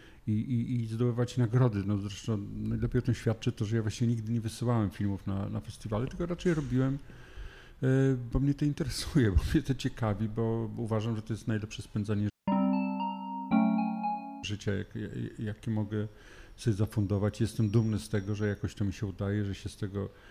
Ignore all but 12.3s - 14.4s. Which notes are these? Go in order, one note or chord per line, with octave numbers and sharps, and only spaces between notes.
G3 C4 A#5
A5
A#5
F#3 A3 C#4 G5
G#5
G#5